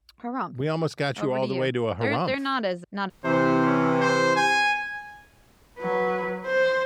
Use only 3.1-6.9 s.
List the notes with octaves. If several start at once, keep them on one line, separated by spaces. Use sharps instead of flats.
C3 E3 C5
C#4
C5
G#5
F#3 B4
C5